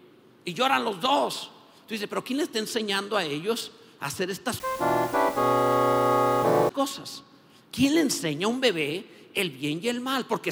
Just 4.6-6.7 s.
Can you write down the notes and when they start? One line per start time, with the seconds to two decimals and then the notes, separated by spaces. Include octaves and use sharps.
4.63 C5
4.80 B2 E3 D4 F4
5.13 C#4 D4 E4 G4 B4
5.36 B2 C#4 G#4
6.43 B2 D3 E3 F3 A3